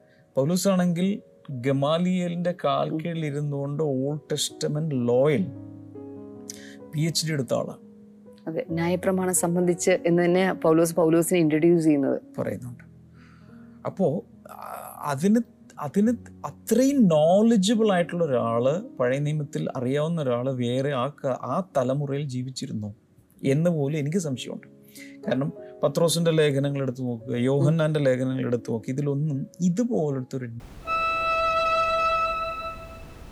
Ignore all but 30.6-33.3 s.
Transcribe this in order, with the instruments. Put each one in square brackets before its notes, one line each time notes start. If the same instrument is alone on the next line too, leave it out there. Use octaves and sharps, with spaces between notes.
[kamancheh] E5 E6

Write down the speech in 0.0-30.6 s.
പൗലൂസ് ആണെങ്കിൽ ഗമാലിയലിന്റെ കാൽക്കീഴിൽ ഇരുന്നുകൊണ്ട് ഓൾഡ് ടെസ്റ്റമെന്റ് ലോയിൽ പി എച്ച് ഡി എടുത്ത ആളാണ്. അതെ ന്യായപ്രമാണം സംബന്ധിച്ച് എന്ന് തന്നെ പൗലോസ് പൗലോസിനെ ഇൻട്രൊഡ്യൂസ് ചെയ്യുന്നത്. പറയുന്നുണ്ട്. അപ്പോൾ അതിന് അതിന് അത്രയും നോളജബിൾ ആയിട്ടുള്ള ഒരാൾ പഴയ നിയമത്തിൽ അറിയാവുന്ന ഒരാൾ വേറെ ആ ആ തലമുറയിൽ ജീവിച്ചിരുന്നു എന്ന് പോലും എനിക്ക് സംശയമുണ്ട്. കാരണം പത്രോസിന്റെ ലേഖനങ്ങൾ എടുത്തു നോക്കുക യോഹന്നാന്റെ ലേഖനങ്ങൾ എടുത്തു നോക്കുക ഇതിലൊന്നും ഇതുപോലത്തെ ഒരു